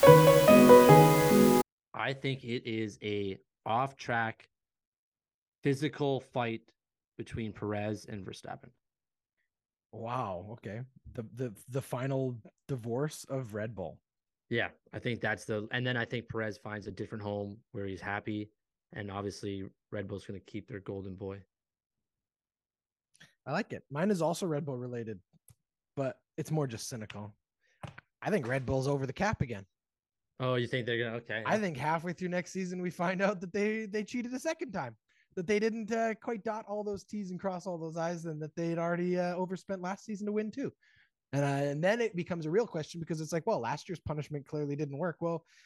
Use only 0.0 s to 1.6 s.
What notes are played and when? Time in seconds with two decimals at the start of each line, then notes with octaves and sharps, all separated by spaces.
0.03 C#5
0.07 D#3 B4
0.27 C#5
0.48 G#3 B3 F#4 D#5
0.69 B4
0.89 D#3 G#4
1.30 G#3 B3 F#4